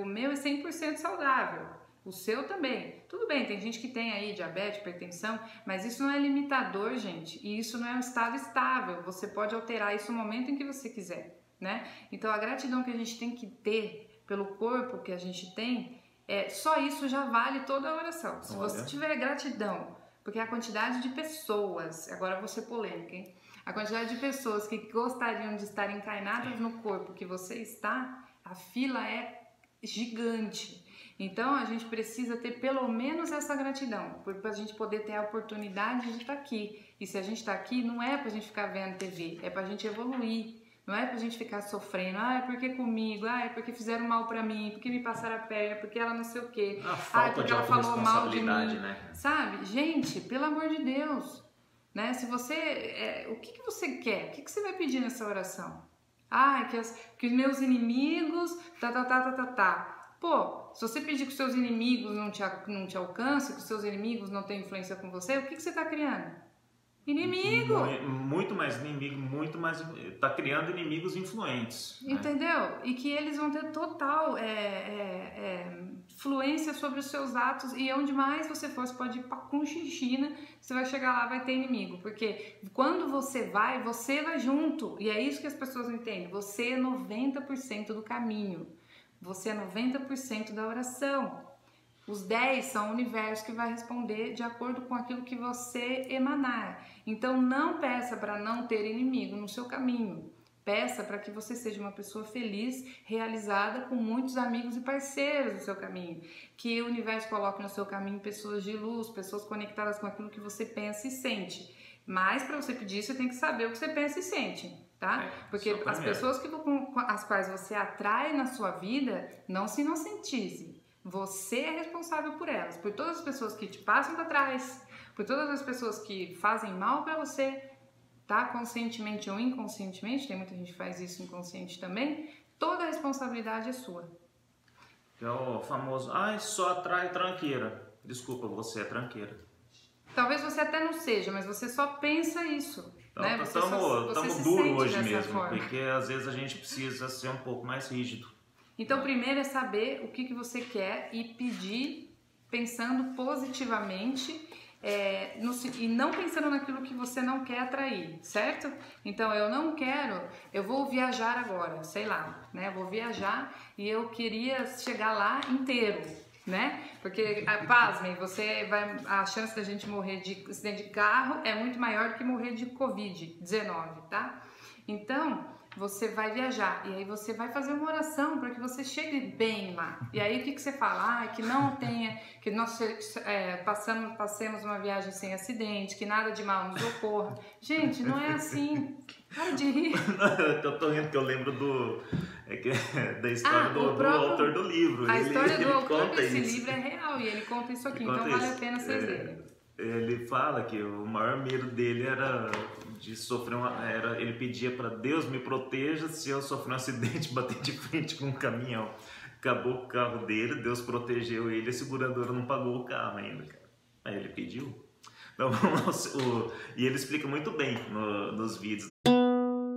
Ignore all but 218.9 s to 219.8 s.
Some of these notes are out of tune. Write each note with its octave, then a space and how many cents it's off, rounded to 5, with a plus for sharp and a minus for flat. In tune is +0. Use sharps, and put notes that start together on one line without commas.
B3 +0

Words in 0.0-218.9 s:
o meu é 100% saudável, o seu também. Tudo bem, tem gente que tem aí diabetes, hipertensão, mas isso não é limitador, gente, e isso não é um estado estável. Você pode alterar isso no momento em que você quiser, né? Então a gratidão que a gente tem que ter pelo corpo que a gente tem, é, só isso já vale toda a oração. Se Olha. você tiver gratidão, porque a quantidade de pessoas, agora ser polêmica, hein? A quantidade de pessoas que gostariam de estar encarnadas no corpo que você está, a fila é gigante. Então a gente precisa ter pelo menos essa gratidão, para a gente poder ter a oportunidade de estar aqui. E se a gente está aqui, não é para a gente ficar vendo TV, é para a gente evoluir. Não é pra gente ficar sofrendo, ah, é porque comigo, ah, é porque fizeram mal pra mim, porque me passaram a perna, porque ela não sei o quê. A Ah, falta porque de ela falou mal de mim. né? Sabe? Gente, pelo amor de Deus. Né? Se você. é, o que, que você quer? O que, que você vai pedir nessa oração? Ah, que, as, que os meus inimigos. Tá, tá, tá, tá, tá, tá. Pô, se você pedir que os seus inimigos não te, não te alcancem, que os seus inimigos não tenham influência com você, o que, que você tá criando? Inimigo! Mu- Muito mais inimigo, muito mais. Tá criando inimigos influentes. né? Entendeu? E que eles vão ter total é, é, é, fluência sobre os seus atos e onde mais você for, você pode ir pra Conchichina, você vai chegar lá, vai ter inimigo. Porque quando você vai, você vai junto. E é isso que as pessoas não entendem. Você é 90% do caminho. Você é 90% da oração. Os 10 são o universo que vai responder de acordo com aquilo que você emanar. Então não peça para não ter inimigo no seu caminho. Peça para que você seja uma pessoa feliz, realizada, com muitos amigos e parceiros no seu caminho. Que o universo coloque no seu caminho pessoas de luz, pessoas conectadas com aquilo que você pensa e sente. Mas para você pedir, você tem que saber o que você pensa e sente, tá? É, Porque as pessoas que, com com as quais você atrai na sua vida, não se inocentize. Você é responsável por elas, por todas as pessoas que te passam para trás, por todas as pessoas que fazem mal para você, tá? Conscientemente ou inconscientemente, tem muita gente que faz isso inconsciente também. Toda a responsabilidade é sua. É o famoso, ai, só atrai tranqueira. Desculpa, você é tranqueira. Talvez você até não seja, mas você só pensa isso. Então, né? Estamos se duro hoje mesmo, forma. porque às vezes a gente precisa ser um pouco mais rígido. Então, primeiro é saber o que, que você quer e pedir pensando positivamente é, no e não pensando naquilo que você não quer atrair, certo? Então, eu não quero, eu vou viajar agora, sei lá, né? Vou viajar e eu queria chegar lá inteiro, né? Porque, ah, pasmem, você vai, a chance da gente morrer de acidente de carro é muito maior do que morrer de Covid-19, tá? Então, você vai viajar e aí você vai fazer uma oração para que você chegue bem lá. E aí o que, que você fala? Ah, que não tenha, que nós é, passamos, passemos uma viagem sem acidente, que nada de mal nos ocorra. Gente, não é assim. Para de rir. eu tô rindo que eu lembro do, é que- da história Ah, do, o do próprio- autor do livro. A Ele- história ele do autor conta desse isso. livro é real e ele conta isso aqui, Ele então vale isso. a pena vocês É, lerem. Ele fala que o maior medo dele era de sofrer uma, era ele pedia para Deus me proteja se eu sofrer um acidente bater de frente com um caminhão. Acabou o carro dele Deus protegeu ele a seguradora não pagou o carro ainda cara. aí ele pediu. Então, o, e ele explica muito bem no, nos vídeos